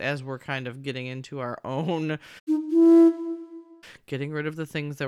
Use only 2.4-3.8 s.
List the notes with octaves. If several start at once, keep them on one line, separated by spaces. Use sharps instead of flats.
D#4
E4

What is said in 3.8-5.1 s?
getting rid of the things that